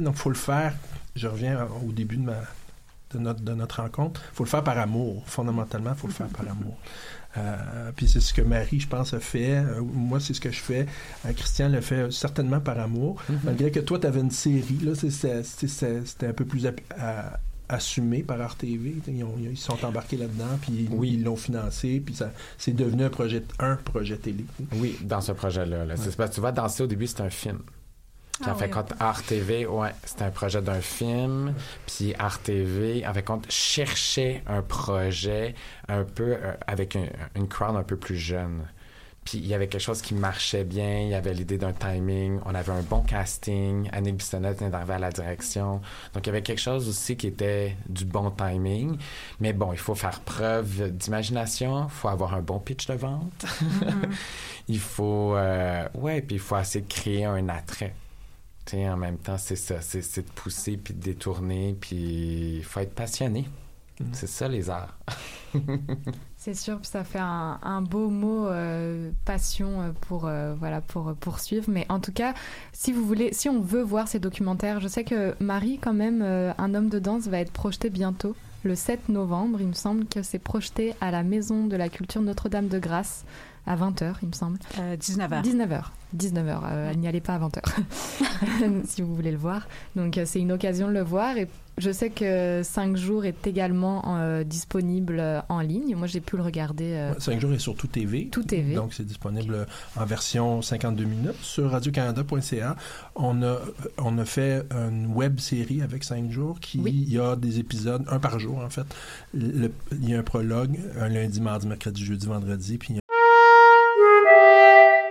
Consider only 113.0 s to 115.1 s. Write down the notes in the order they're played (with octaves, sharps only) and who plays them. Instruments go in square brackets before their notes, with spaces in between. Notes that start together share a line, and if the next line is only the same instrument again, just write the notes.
[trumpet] A#4
[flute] G#4
[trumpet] G4 [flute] E5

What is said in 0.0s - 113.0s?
Donc, il faut le faire. Je reviens au début de ma, de notre, de notre rencontre. Il faut le faire par amour. Fondamentalement, il faut le faire par amour. Euh, puis c'est ce que Marie, je pense, a fait. Euh, moi, c'est ce que je fais. Euh, Christian le fait certainement par amour. Malgré que toi, tu avais une série, là, c'était un peu plus à- assumé par RTV. Ils, ont- ils sont embarqués là-dedans, puis ils l'ont financé, puis ça, c'est devenu un projet, un projet télé. Oui, dans ce projet-là. là. Tu vois, danser au début, c'est un film. Puis Ah en fait, oui. compte, Art TV, ouais, c'était un projet d'un film. Puis Art TV, en fait, compte, cherchait un projet un peu euh, avec un- une crowd un peu plus jeune. Puis il y avait quelque chose qui marchait bien, il y avait l'idée d'un timing, on avait un bon casting, Annick Bissonnette est arrivée à la direction. Donc il y avait quelque chose aussi qui était du bon timing. Mais bon, il faut faire preuve d'imagination, il faut avoir un bon pitch de vente. il faut, euh, ouais, puis il faut essayer de créer un attrait. En même temps, c'est ça, c'est de pousser puis de détourner, puis il faut être passionné. C'est ça les arts. C'est sûr, puis ça fait un, un beau mot euh, passion euh, pour euh, voilà pour poursuivre. Mais en tout cas, si vous voulez, si on veut voir ces documentaires, je sais que Marie, quand même, euh, un homme de danse va être projeté bientôt, le 7 novembre. Il me semble que c'est projeté à la Maison de la Culture Notre-Dame de Grâce à 20h, il me semble. 19h. 19h. 19h. Euh, N'y allez pas à 20h, si vous voulez le voir. Donc euh, c'est une occasion de le voir. Et je sais que 5 jours est également euh, disponible euh, en ligne. Moi, j'ai pu le regarder. euh, 5 jours est sur Tout TV. Tout TV. Donc, c'est disponible en version 52 minutes sur radiocanada.ca. On a, on a fait une web série avec 5 jours qui il y a des épisodes, un par jour en fait. Le- il y a un prologue, un lundi, mardi, mercredi, jeudi, vendredi, puis il y